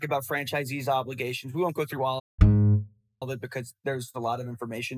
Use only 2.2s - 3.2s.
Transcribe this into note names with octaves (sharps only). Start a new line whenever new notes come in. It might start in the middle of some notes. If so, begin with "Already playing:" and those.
G#2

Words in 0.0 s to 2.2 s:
about franchisees' obligations. We won't go through all